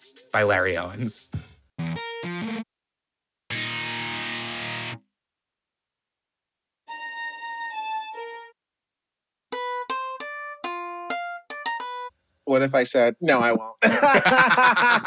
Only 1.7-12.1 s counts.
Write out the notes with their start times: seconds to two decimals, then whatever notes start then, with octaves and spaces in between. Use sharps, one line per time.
1.79 E2
1.96 A#4
2.23 F3
2.42 A3 A#3
3.51 A#2 D#4
6.90 A#5
7.75 A5
8.15 A#4
9.52 B4
9.90 C5
10.20 D5
10.64 F4
11.10 F5
11.50 D5
11.66 A#5
11.80 B4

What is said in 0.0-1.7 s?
by Larry Owens?